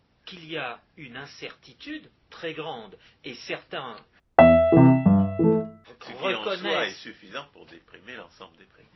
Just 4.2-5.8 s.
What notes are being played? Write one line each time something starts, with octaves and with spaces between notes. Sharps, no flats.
E2 E5
C3 E3
G2
E3 A3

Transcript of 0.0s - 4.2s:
qu'il y a une incertitude très grande. Et certains